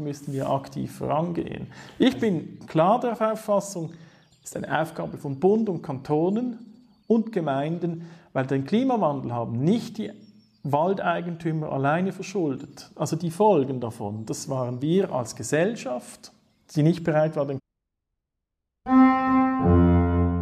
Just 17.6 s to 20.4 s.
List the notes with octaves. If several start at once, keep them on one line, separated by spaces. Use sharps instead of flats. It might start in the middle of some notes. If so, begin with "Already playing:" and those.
C4
F2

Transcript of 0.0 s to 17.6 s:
müssen wir aktiv vorangehen. Ich bin klar der Auffassung, es ist eine Aufgabe von Bund und Kantonen und Gemeinden, weil den Klimawandel haben nicht die Waldeigentümer alleine verschuldet. Also die Folgen davon, das waren wir als Gesellschaft, die nicht bereit war, den